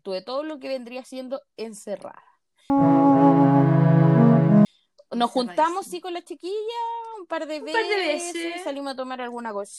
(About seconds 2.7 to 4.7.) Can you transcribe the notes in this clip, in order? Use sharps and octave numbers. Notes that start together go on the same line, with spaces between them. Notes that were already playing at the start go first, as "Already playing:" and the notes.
Already playing: C#4
C#3 E3
C#3 E3
A#3
G#3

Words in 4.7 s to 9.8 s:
Nos juntamos, sí, con la chiquilla un par de Un veces. par de veces. Salimos a tomar alguna cosita.